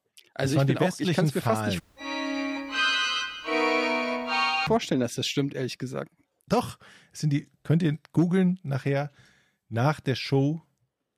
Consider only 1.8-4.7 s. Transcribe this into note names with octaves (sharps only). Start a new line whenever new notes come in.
C#4 D#4 B6 D7
C6 D#6 E6 F#6 G6 B6
B3 D#4 A#4 E5 C#6 D7
G5 A#5 C#6 D#6 F6